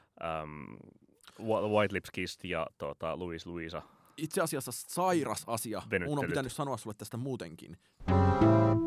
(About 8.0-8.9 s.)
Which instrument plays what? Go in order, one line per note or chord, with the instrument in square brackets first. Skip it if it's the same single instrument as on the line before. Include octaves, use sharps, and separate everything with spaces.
[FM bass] F#2 [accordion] C#3 G3 C4
[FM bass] A2 [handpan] E4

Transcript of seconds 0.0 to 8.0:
um, White Lips Kissed ja tuota, Louis Louisa itse asiassa sairas asia. Mun on pitänyt sanoa sulle tästä muutenkin.